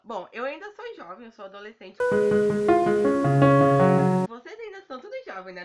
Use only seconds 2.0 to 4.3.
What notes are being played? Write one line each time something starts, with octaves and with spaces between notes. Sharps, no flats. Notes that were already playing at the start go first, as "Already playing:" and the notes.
Already playing: B4
G#3
G#3
G#3
F4
G#3
C#4
C#3
C#4
C#3
F#3
F#3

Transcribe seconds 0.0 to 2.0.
Bom, eu ainda sou jovem, eu sou adolescente.